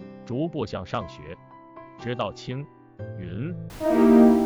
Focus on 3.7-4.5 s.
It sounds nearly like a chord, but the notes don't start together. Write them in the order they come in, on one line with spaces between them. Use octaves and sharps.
D#4 E4 A#3 G4